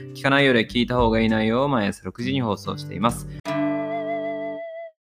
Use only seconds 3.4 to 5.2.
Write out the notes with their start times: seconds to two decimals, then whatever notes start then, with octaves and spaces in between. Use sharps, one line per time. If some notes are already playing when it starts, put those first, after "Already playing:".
3.45 G2 D3 E5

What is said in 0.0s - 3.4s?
聞かないより聞いた方がいい内容を毎朝6時に放送しています。